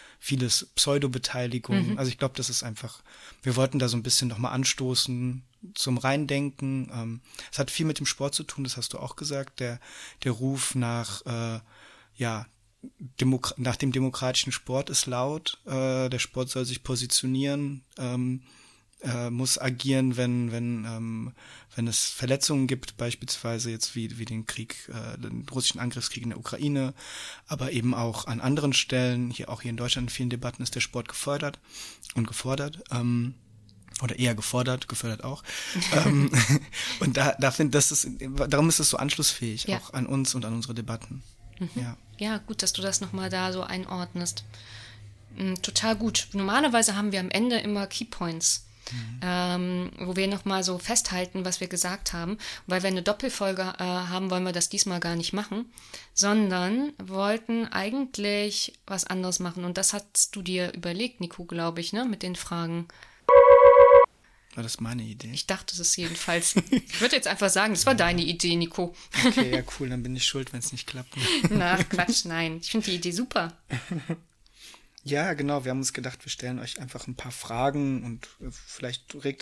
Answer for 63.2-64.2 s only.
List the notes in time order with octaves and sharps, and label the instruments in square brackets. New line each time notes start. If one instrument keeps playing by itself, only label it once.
[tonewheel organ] B4 C#5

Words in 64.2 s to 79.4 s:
War das meine Idee? Ich dachte es jedenfalls. ich würde jetzt einfach sagen, das war deine Idee, Nico. okay, ja, cool, dann bin ich schuld, wenn es nicht klappt. Na, Quatsch, nein. Ich finde die Idee super. Ja, genau. Wir haben uns gedacht, wir stellen euch einfach ein paar Fragen und äh, vielleicht regt